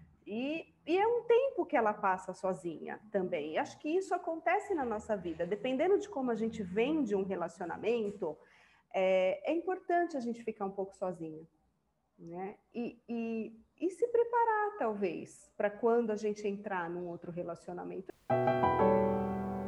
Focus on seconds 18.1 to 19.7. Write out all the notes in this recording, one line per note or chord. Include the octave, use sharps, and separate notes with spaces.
B2 E5 G5
B2 E5 G5
E2 G5 B5
G3 A4 C#5
C#5